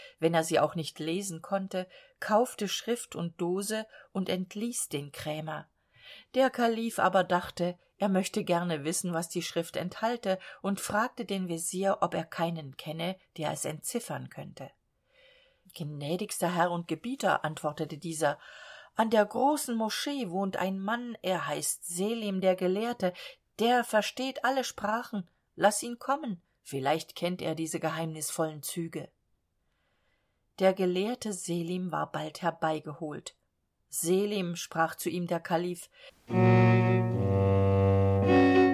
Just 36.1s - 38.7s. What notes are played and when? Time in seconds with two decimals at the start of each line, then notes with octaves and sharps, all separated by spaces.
36.32 A#2 F#3
37.16 G2
38.25 C#4 F#4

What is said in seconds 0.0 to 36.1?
wenn er sie auch nicht lesen konnte kaufte schrift und dose und entließ den krämer. Der kalif aber dachte er möchte gerne wissen was die schrift enthalte und fragte den vezier ob er keinen kenne der es entziffern könnte. Gnädigster herr und gebieter antwortete dieser an der großen moschee wohnt ein mann er heißt selim der gelehrte der versteht alle sprachen lass ihn kommen. Vielleicht kennt er diese geheimnisvollen züge. Der gelehrte selim war bald herbeigeholt. Selim sprach zu ihm der kalif